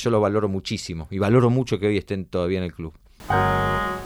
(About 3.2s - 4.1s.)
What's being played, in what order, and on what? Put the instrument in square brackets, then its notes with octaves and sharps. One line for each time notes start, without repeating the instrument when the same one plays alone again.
[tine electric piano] G1 A#4 [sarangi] F#3 [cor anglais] G#3 [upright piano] F#5 G6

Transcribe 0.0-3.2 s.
Yo lo valoro muchísimo y valoro mucho que hoy estén todavía en el club.